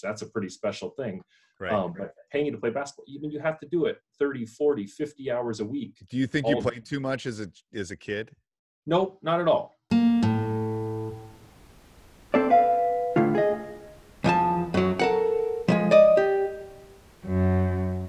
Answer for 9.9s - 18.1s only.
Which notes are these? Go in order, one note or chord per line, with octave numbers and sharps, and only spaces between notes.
A#3
A2
C4 A4 D5
B4 F5
A2 D3 A3 F4
G#4 D#5
E2 F3 E5 A5
F#2 F#3
A4 A#4 F#5
F3 F#3 G#3
D5 D#5
G4
F#2